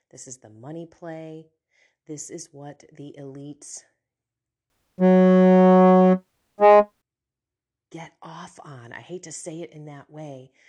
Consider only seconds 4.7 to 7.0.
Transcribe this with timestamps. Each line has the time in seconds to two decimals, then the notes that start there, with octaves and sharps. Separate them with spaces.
5.01 F#3
6.61 G#3